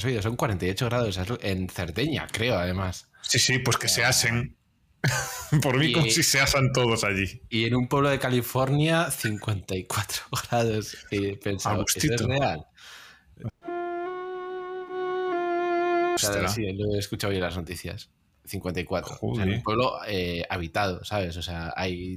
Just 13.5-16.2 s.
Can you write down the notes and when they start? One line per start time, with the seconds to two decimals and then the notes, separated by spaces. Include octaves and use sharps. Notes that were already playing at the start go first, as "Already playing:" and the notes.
13.65 F4
14.06 F#4
14.90 F#4
15.32 F4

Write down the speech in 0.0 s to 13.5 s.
has oído, son 48 grados en Cerdeña, creo, además. Sí, sí, pues que se asen. Por mí, y, como si se asan todos allí. Y en un pueblo de California, 54 grados. Y pensaba, ¿eso es real? O